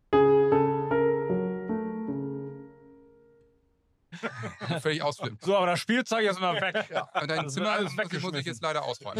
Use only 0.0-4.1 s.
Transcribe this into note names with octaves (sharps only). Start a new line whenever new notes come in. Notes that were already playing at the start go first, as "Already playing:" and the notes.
C#3 G#4
C#3 A4
C#3 A#4
F#3
A3
C#3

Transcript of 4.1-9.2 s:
dann völlig ausflippen. so, aber das Spielzeug ist immer weg. Und dein Das Zimmer alles muss ich, muss ich jetzt leider ausräumen.